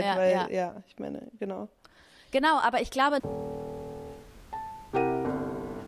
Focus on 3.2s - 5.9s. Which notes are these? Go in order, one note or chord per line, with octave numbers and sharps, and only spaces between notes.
D#1
A5
C3 E4 G4 A#4 F#5 D#7
G1 C2